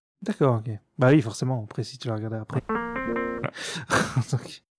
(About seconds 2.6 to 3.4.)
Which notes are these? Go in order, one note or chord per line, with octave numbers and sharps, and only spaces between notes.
A3
F3 A#3
C4
A#3 F4 A#4 D5
C4